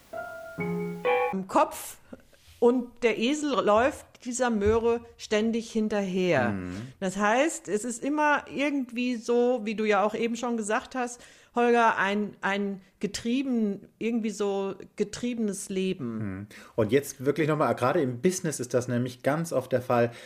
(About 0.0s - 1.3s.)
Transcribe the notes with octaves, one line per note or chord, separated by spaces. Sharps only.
E5 F5 F6
F3 G#4 C#7
B4 G5 G#5 C#6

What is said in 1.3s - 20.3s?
Kopf und der Esel läuft dieser Möhre ständig hinterher. Mhm. Das heißt, es ist immer irgendwie so, wie du ja auch eben schon gesagt hast, Holger, ein, ein getrieben, irgendwie so getriebenes Leben. Mhm. Und jetzt wirklich nochmal, gerade im Business ist das nämlich ganz oft der Fall.